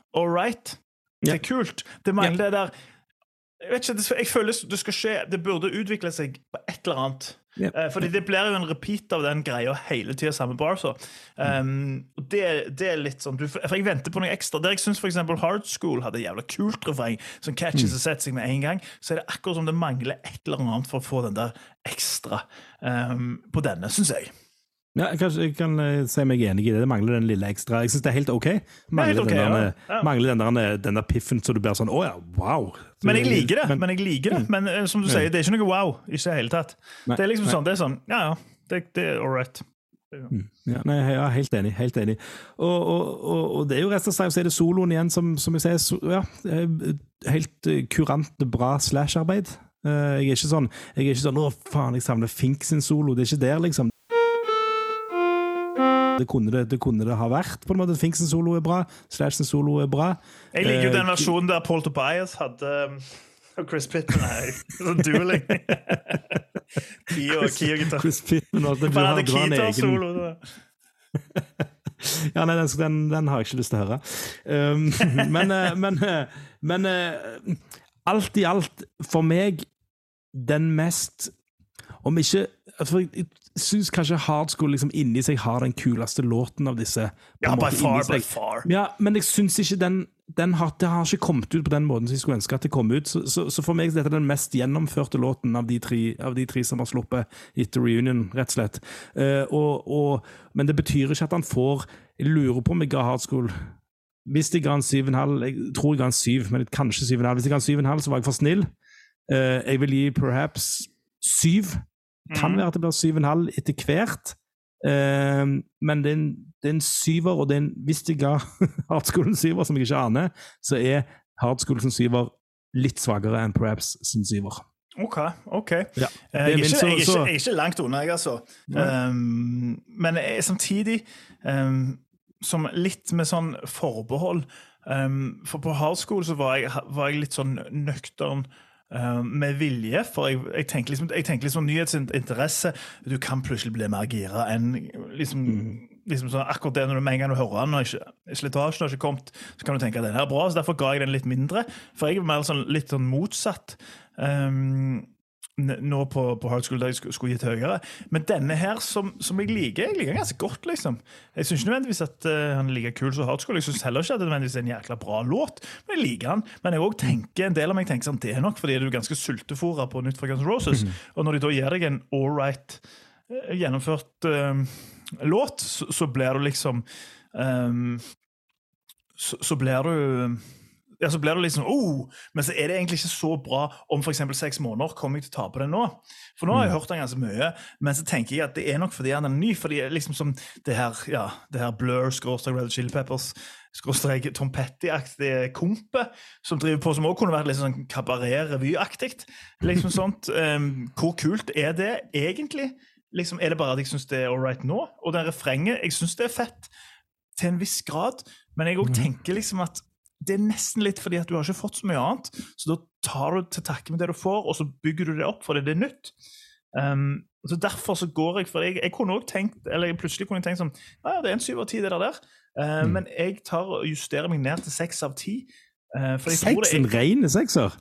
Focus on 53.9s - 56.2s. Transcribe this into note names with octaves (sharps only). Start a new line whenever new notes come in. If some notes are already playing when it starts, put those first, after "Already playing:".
A#4
A4
F4
C4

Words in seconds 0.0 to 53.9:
all right til Ja. kult. Det mangler det der Jeg vet ikke, det, jeg føler det skal skje Det burde utvikle seg på et eller annet. Ja. Eh, fordi det blir jo en repeat av den greia hele tida, samme bar. Så. Um, og det, det er litt sånn du, For jeg venter på noe ekstra. Der jeg syns f.eks. Hard School hadde jævla kult refreng som catches og setter seg med en gang, så er det akkurat som det mangler et eller annet for å få den der ekstra um, på denne, syns jeg. Ja, jeg, kan, jeg kan eh, si meg enig i det. Det mangler den lille ekstra. Jeg syns det er helt OK. Mangler, ok, den, der, ja. Ja. mangler den, der, den der piffen så du blir sånn Å ja, wow! Men jeg liker det. Men- Men, jeg liker det. men uh, som du sier, det er ikke noe wow. Ikke i det hele tatt. Nei, Det er liksom nei. sånn, det er sånn, ja ja, det, det er all right. Ja, nei, er helt enig. helt enig. Og, og, og, og det er jo rett og slett så er det soloen igjen, som, som jeg sier, so, ja, eh, helt eh, kurant bra slasharbeid. Eh, Jeg er ikke sånn jeg er ikke sånn, å faen, jeg savner Fink sin solo. Det er ikke der, liksom.